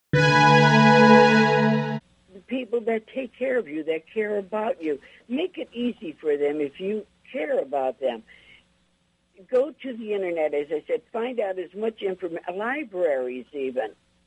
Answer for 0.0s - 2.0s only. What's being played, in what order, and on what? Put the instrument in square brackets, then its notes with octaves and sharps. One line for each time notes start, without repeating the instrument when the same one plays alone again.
[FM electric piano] D3 [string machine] A3 A#5 [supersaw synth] B4 G#5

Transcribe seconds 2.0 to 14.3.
the people that take care of you, that care about you. Make it easy for them if you care about them go to the internet, as I said, find out as much information, libraries even.